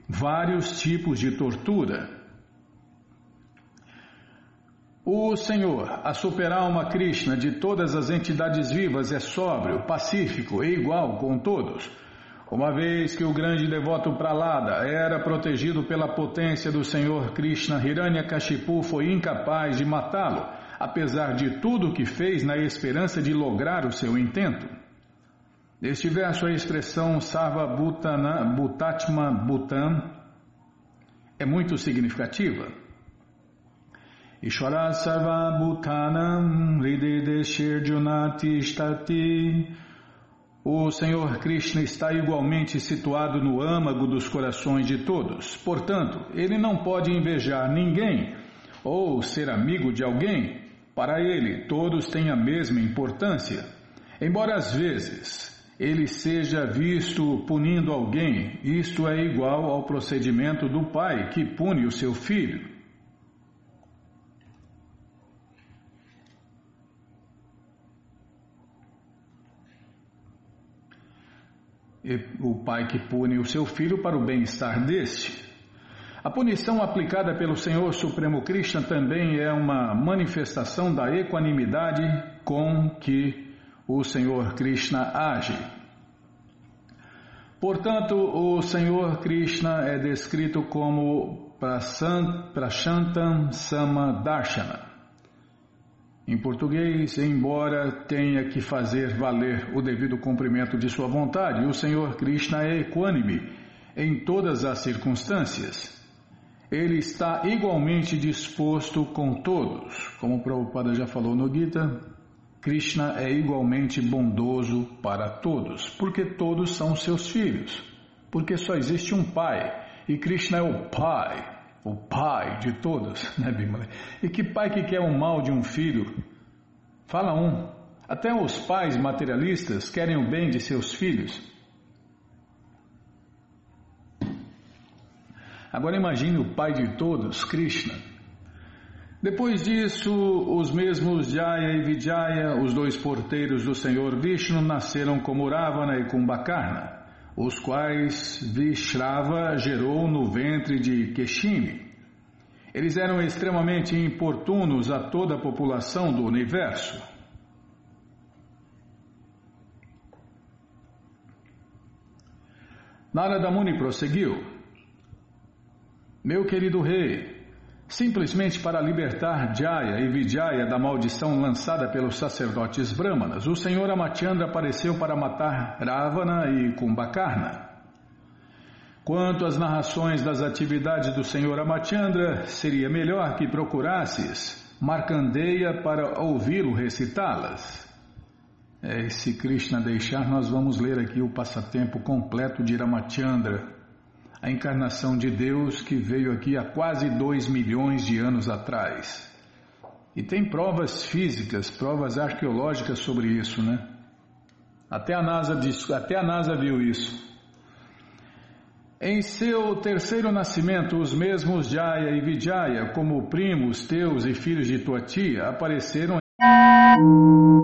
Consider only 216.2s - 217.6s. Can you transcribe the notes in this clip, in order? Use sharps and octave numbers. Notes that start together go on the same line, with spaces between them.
A#3 F#5 B5 G6 A#6
E3 D#4